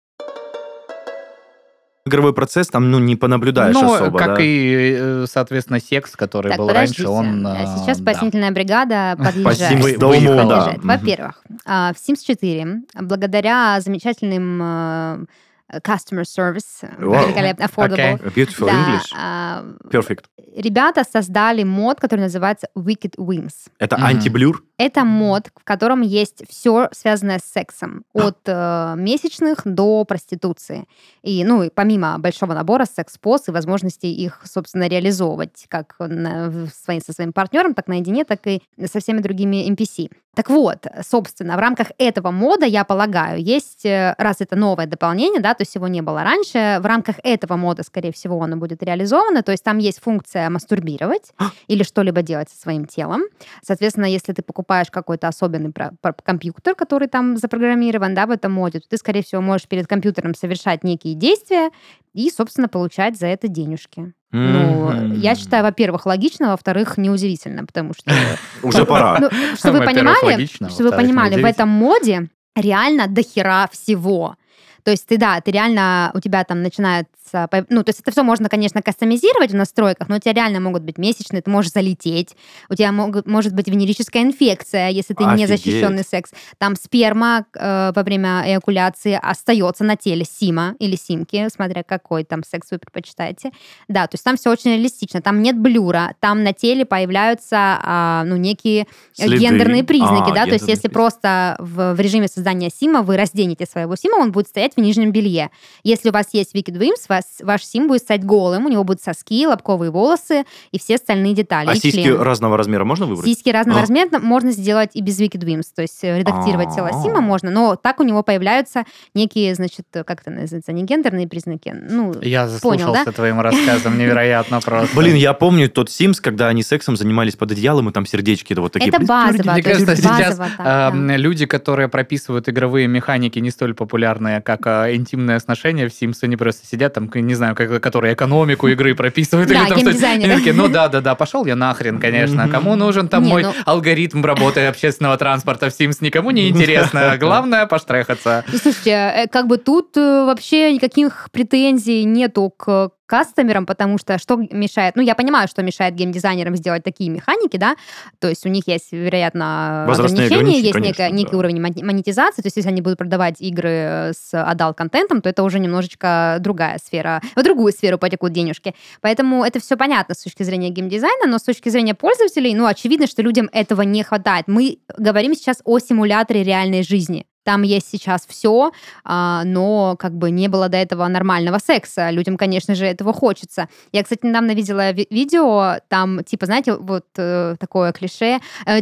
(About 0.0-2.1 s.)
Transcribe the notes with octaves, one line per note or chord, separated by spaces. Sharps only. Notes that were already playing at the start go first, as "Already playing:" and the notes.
D5
C#5
A#4 D5
A#4 D5
C#5 E5
C#5 E5